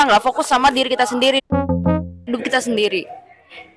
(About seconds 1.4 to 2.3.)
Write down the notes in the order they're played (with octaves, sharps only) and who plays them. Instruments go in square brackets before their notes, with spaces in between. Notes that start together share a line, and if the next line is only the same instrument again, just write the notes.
[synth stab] F2 [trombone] C#4
[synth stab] F2
[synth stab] F2 [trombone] D#4